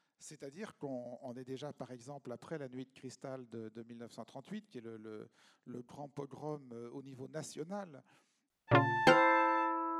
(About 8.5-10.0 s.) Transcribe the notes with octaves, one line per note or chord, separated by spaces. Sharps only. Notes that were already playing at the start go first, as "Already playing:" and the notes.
A#2 C#3 F4 A5
E4 C5 G5 F6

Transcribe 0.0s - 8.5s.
c'est-à-dire qu'on est déjà, par exemple, après la nuit de cristal de, 1938, qui est le, grand pogrom euh, au niveau national